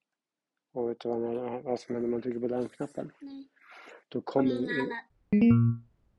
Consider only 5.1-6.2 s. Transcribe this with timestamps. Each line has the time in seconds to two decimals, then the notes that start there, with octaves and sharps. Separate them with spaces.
5.33 G#3
5.41 A#3
5.50 A#2